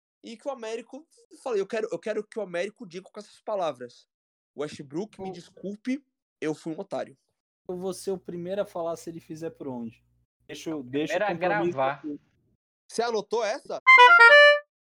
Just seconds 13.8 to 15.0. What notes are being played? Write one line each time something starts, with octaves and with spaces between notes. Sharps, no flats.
C6
B4
F5
A#4
D5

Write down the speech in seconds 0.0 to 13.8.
e que o Américo. Falei, eu quero, eu quero que o Américo diga com essas palavras. Westbrook, me desculpe, eu fui um otário. Eu vou ser o primeiro a falar se ele fizer por onde. Deixa, eu- deixa a o compromisso gravar. aqui. Você anotou essa?